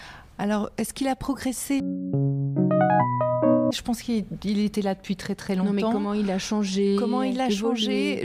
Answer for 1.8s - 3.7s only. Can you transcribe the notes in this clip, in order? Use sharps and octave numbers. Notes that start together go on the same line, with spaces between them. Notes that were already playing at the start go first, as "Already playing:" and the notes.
Already playing: F#3 C#4
C#3
F#3 D#4
D#5
F#5
G#5
B2 B5
D#5
B3 D#4 C#5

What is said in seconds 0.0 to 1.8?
Alors, est-ce qu'il a progressé?